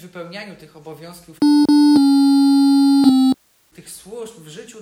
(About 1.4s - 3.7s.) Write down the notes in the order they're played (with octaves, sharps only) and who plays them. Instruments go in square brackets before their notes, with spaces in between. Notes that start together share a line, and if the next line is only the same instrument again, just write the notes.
[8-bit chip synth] D4
D4
C#4
C4